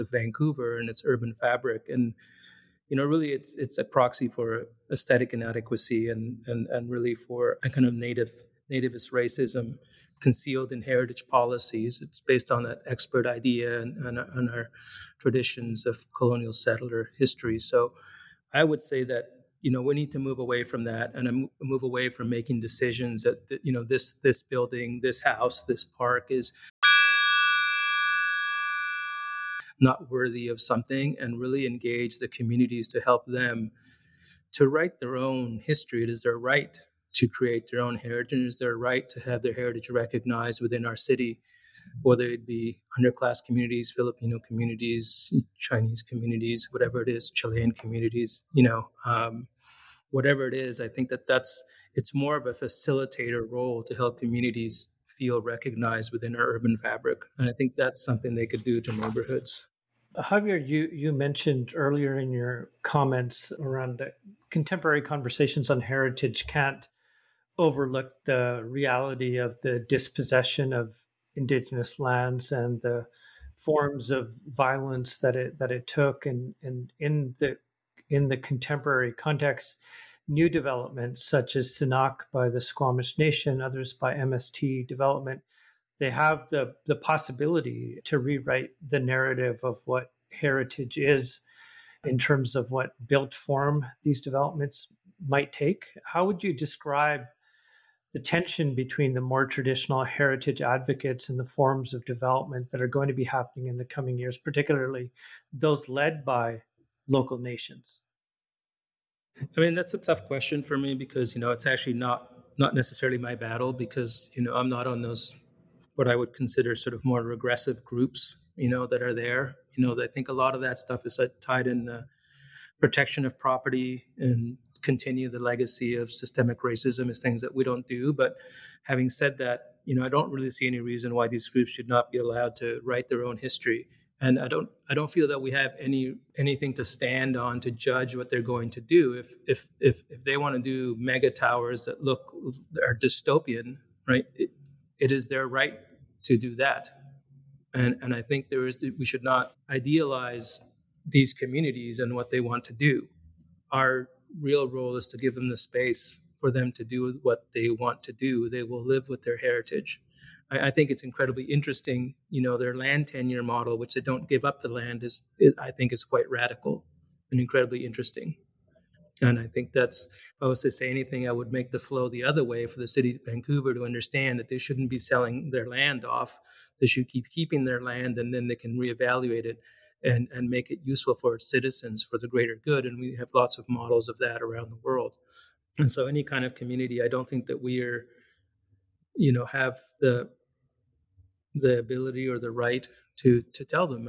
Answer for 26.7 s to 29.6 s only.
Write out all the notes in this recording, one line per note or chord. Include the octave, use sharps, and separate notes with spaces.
D6 F#6 G#6 D7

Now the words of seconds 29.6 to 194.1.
not worthy of something and really engage the communities to help them to write their own history. It is their right to create their own heritage. It is their right to have their heritage recognized within our city whether it be underclass communities filipino communities chinese communities whatever it is chilean communities you know um, whatever it is, I think that that's it's more of a facilitator role to help communities feel recognized within our urban fabric, and I think that's something they could do to neighborhoods. Javier, you, you mentioned earlier in your comments around the contemporary conversations on heritage can't overlook the reality of the dispossession of indigenous lands and the forms of violence that it that it took and, and in the in the contemporary context new developments such as Senakw by the Squamish Nation, others by MST development, they have the, the possibility to rewrite the narrative of what heritage is in terms of what built form these developments might take. How would you describe the tension between the more traditional heritage advocates and the forms of development that are going to be happening in the coming years, particularly those led by local nations? I mean, that's a tough question for me because you know it's actually not not necessarily my battle because you know I'm not on those what I would consider sort of more regressive groups you know that are there. You know, I think a lot of that stuff is uh, tied in the protection of property and continue the legacy of systemic racism is things that we don't do. But having said that, you know, I don't really see any reason why these groups should not be allowed to write their own history and I don't I don't feel that we have any anything to stand on to judge what they're going to do. If if if if they want to do mega towers that look are dystopian, right? It, it is their right to do that, and and I think there is we should not idealize these communities and what they want to do. Our real role is to give them the space for them to do what they want to do. They will live with their heritage I, I, think it's incredibly interesting. You know, their land tenure model, which they don't give up the land, is I think is quite radical and incredibly interesting. And I think that's, if I was to say anything, I would make the flow the other way for the city of Vancouver to understand that they shouldn't be selling their land off. They should keep keeping their land and then they can reevaluate it and, and make it useful for its citizens for the greater good. And we have lots of models of that around the world. And so, any kind of community, I don't think that we are you know have the the ability or the right to to tell them.